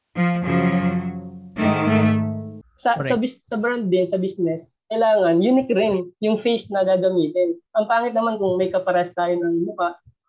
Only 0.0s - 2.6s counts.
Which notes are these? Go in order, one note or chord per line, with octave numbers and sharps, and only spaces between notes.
F3
F#2 C#3 F3 F#3
G#2 D#3 A3
A3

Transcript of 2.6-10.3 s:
Sa, Correct. sa, bis- sa brand din, sa business, kailangan unique rin yung face na gagamitin. Ang pangit naman kung may kapares tayo ng mukha,